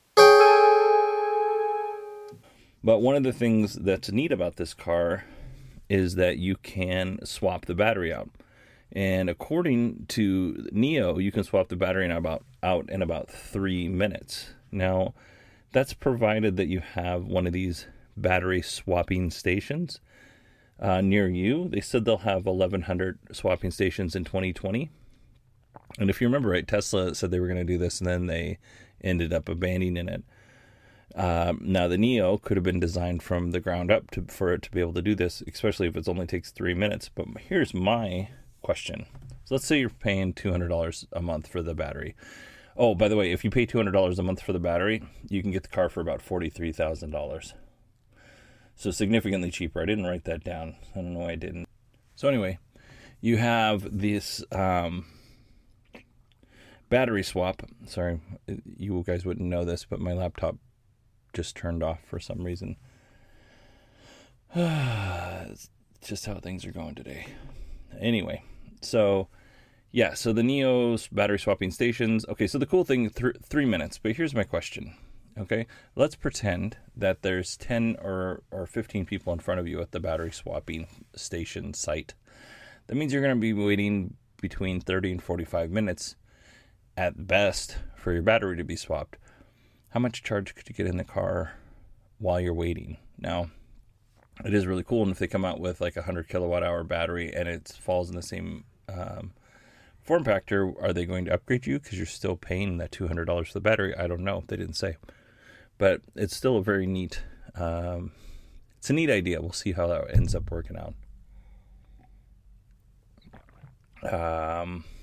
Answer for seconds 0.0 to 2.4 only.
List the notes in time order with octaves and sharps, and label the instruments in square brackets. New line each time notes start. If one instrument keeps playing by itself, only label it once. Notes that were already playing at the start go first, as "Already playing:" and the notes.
[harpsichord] G#4 C#5 G5
[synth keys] A4 G#5